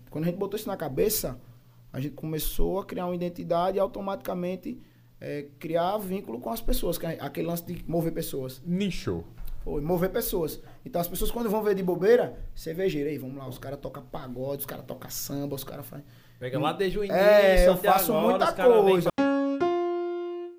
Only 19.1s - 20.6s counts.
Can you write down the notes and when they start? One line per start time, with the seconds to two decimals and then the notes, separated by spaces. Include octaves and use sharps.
19.18 C#4
19.60 F4